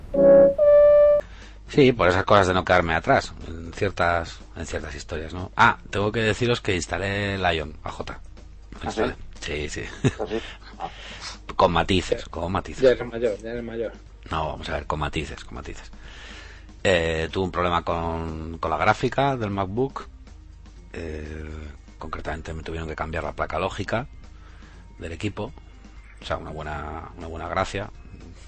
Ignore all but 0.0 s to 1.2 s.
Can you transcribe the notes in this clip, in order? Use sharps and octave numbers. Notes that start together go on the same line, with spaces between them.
G2 E3 G3 C#4 C#5
D5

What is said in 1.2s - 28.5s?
Sí, por esas cosas de no quedarme atrás en ciertas en ciertas historias, ¿no? Ah, tengo que deciros que instalé Lion AJ. ¿Ah, sí? sí, ¿Ah, con matices, con matices. Ya eres mayor, ya eres mayor. No, vamos a ver, con matices, con matices. Eh, tuve un problema con, con la gráfica del MacBook. Eh, concretamente me tuvieron que cambiar la placa lógica del equipo. O sea, una buena, una buena gracia.